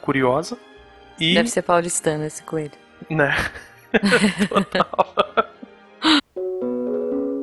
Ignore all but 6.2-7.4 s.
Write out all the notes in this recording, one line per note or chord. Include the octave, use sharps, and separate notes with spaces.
F#4 C#5
B3 B4
G#4 C#5
B4
C#5
C#4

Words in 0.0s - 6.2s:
curiosa. E, Deve ser paulistano esse coelho. né? Total.